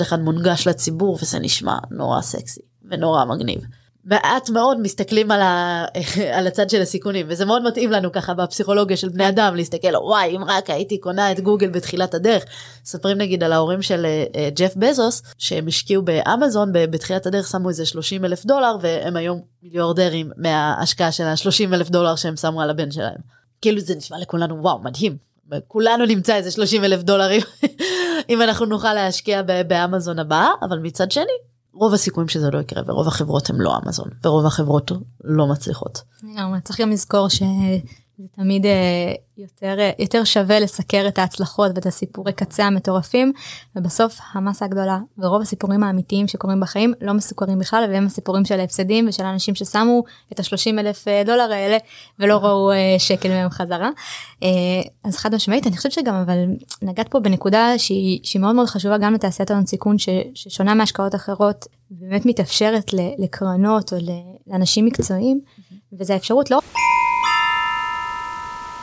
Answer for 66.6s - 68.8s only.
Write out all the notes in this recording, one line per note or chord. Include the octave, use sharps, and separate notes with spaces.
A#5 B5 C7 D7 D#7
C6 D#6 E6 A6 C7 F7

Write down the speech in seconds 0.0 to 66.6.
אחד מונגש לציבור וזה נשמע נורא סקסי ונורא מגניב. מעט מאוד מסתכלים על, ה... על הצד של הסיכונים וזה מאוד מתאים לנו ככה בפסיכולוגיה של בני אדם להסתכל וואי אם רק הייתי קונה את גוגל בתחילת הדרך. מספרים נגיד על ההורים של uh, ג'ף בזוס שהם השקיעו באמזון בתחילת הדרך שמו איזה 30 אלף דולר והם היום מיליארדרים מההשקעה של ה-30 אלף דולר שהם שמו על הבן שלהם. כאילו זה נשמע לכולנו וואו מדהים כולנו נמצא איזה 30 אלף דולרים אם אנחנו נוכל להשקיע באמזון הבאה אבל מצד שני רוב הסיכויים שזה לא יקרה ורוב החברות הם לא אמזון ורוב החברות לא מצליחות. צריך גם לזכור שזה תמיד אה, יותר אה, יותר שווה לסקר את ההצלחות ואת הסיפורי קצה המטורפים ובסוף המסה הגדולה ורוב הסיפורים האמיתיים שקורים בחיים לא מסוכרים בכלל והם הסיפורים של ההפסדים ושל האנשים ששמו את ה-30 אלף אה, דולר האלה ולא ראו שקל מהם חזרה. אז חד משמעית אני חושבת שגם אבל נגעת פה בנקודה שהיא, שהיא מאוד מאוד חשובה גם לתעשיית ההון סיכון ששונה מהשקעות אחרות באמת מתאפשרת לקרנות או לאנשים מקצועיים. וזה האפשרות לא